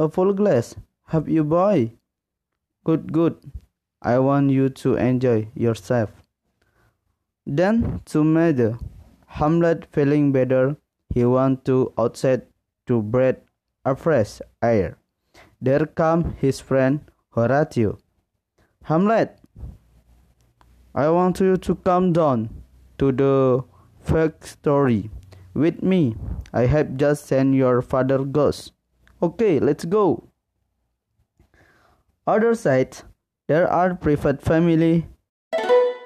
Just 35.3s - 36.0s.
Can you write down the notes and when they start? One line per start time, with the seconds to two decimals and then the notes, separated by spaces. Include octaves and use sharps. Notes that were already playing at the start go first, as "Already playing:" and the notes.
35.53 E5
35.58 A4
35.63 F#4
35.69 B4